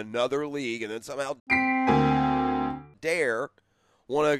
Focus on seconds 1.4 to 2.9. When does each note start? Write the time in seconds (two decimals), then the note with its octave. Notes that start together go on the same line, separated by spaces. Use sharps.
1.50 C4 B6 C7 D7
1.87 D2 A#3 G#5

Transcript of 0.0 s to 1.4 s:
another league and then somehow